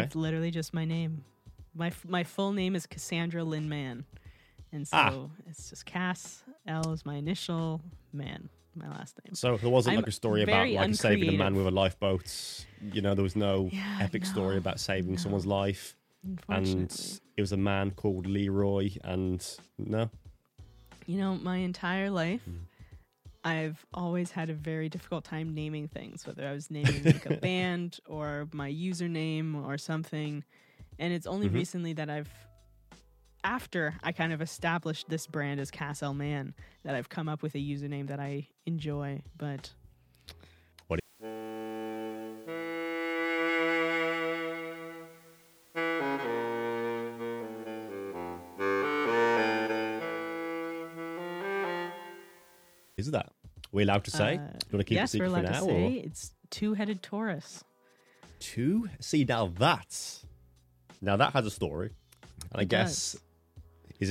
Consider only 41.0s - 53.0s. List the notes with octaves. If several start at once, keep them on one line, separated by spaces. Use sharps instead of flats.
A2
E3
E3
C#3
C#3
A#2
A#2
A2
A2
G2
F2
G2
D3
A#2
A2
A2
E3
E3
F3
G3
F3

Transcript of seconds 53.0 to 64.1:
is that? we allowed to say? uh, you want to keep yes, it we're allowed for to say Or? it's two-headed Taurus. Two. See now that now that has a story, and I guess does. is